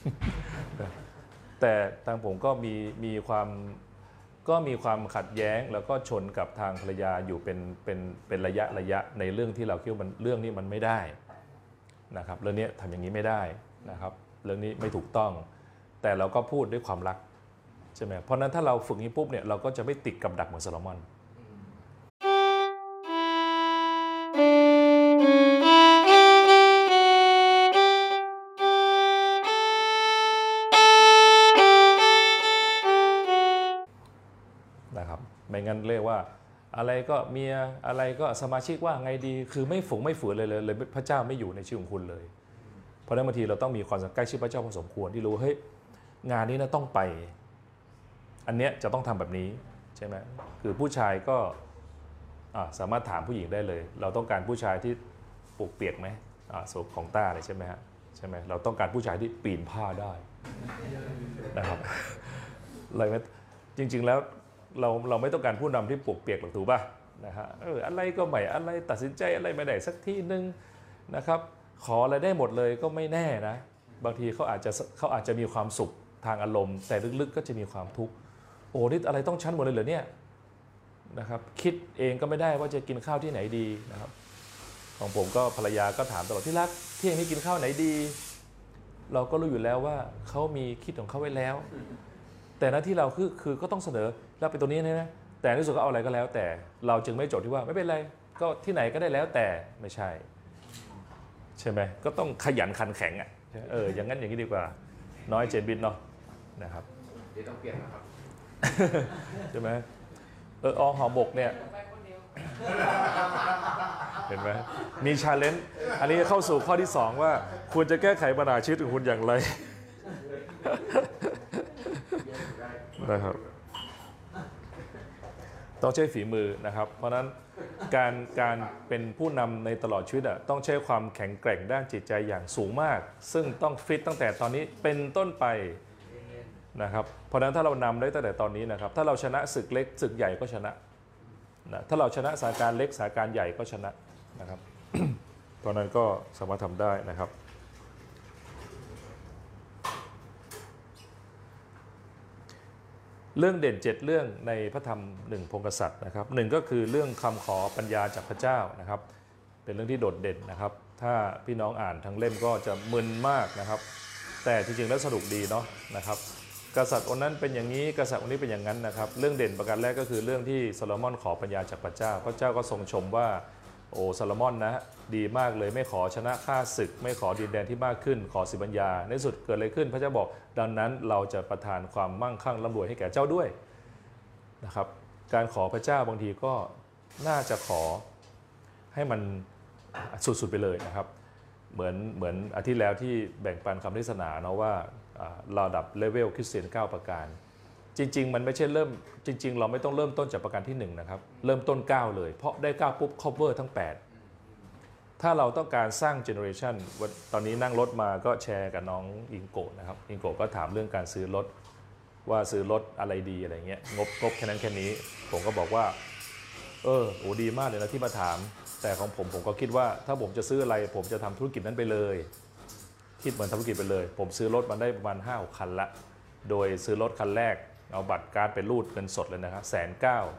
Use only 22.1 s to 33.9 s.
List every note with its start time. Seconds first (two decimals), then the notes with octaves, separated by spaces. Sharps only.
22.23 G4
23.07 E4
24.35 D4
25.20 C#4
25.63 E4
26.05 G4
26.47 G4
26.90 F#4
27.74 G4
28.60 G4
29.45 A4
30.72 A4
31.57 G4
32.00 A4
32.42 A4
32.85 G4
33.26 F#4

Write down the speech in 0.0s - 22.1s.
แต่ทางผมก็มีมีความก็มีความขัดแย้งแล้วก็ชนกับทางภรรยาอยู่เป็นเป็นเป็นระยะระยะในเรื่องที่เราคิดว่ามันเรื่องนี้มันไม่ได้นะครับเรื่องนี้ทำอย่างนี้ไม่ได้นะครับเรื่องนี้ไม่ถูกต้องแต่เราก็พูดด้วยความรักใช่ไหมเพราะนั้นถ้าเราฝึกนี้ปุ๊บเนี่ยเราก็จะไม่ติดกับดักเหมือนโซโลมอน